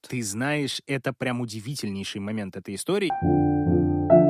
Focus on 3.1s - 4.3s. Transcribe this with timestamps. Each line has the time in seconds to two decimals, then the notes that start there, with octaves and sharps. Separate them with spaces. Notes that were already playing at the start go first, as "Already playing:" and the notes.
Already playing: G5
3.21 F2 D3 F3
3.66 F2 D3 F3
4.10 D3 F3 E5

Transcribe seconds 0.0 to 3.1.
Ты знаешь, это прям удивительнейший момент этой истории.